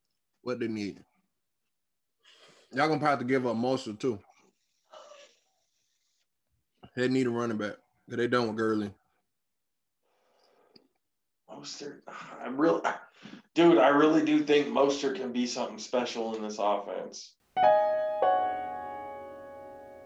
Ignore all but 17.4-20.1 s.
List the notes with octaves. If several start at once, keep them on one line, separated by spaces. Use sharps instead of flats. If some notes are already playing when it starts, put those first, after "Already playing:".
F#5
D#5 G#5
C#5 F#5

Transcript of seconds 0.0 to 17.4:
what they need. Y'all gonna probably have to give up Mostert too. They need a running back. 'cause They done with Gurley. Mostert, I'm real, dude. I really do think Mostert can be something special in this offense.